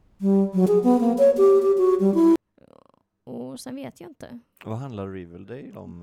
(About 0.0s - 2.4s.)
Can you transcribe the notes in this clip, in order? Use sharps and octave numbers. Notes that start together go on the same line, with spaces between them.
G3
F#3
G#4
B3
A#3
C#5
G4
G4
F#4
G3
E4